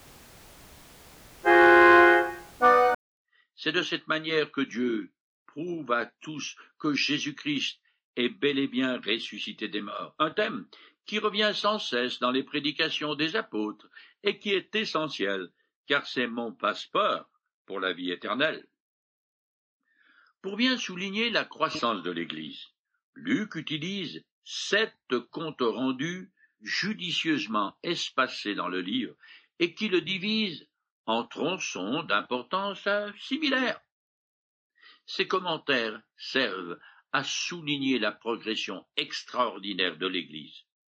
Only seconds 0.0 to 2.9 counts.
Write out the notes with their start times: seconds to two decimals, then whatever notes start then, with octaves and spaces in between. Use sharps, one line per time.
1.45 F4 F#4 G#4 C5
2.62 B3 D#4 D5 F#5